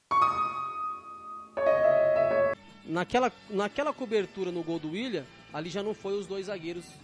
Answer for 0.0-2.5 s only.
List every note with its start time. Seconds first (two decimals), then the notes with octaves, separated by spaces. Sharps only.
0.11 C#6
0.22 D#6
1.57 C#5
1.66 D#5
1.83 E5
2.16 E5
2.31 C#5